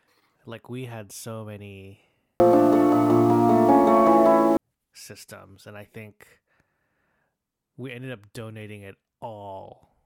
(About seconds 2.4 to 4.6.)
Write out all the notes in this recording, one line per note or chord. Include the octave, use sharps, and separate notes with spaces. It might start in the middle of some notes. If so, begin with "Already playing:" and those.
Already playing: A#2 F3 A3
D4
A3
A#2
A#2
A#3
A3
C#4
A3
E3
E4